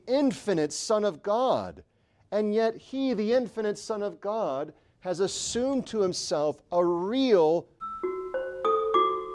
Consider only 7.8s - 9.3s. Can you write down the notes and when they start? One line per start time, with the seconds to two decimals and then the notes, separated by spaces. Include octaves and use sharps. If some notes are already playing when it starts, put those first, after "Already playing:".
Already playing: E6
8.03 F#4
8.34 C5
8.65 A4 D#6
8.94 F#4 D6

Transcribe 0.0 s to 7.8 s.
infinite Son of God. And yet, he, the infinite Son of God, has assumed to himself a real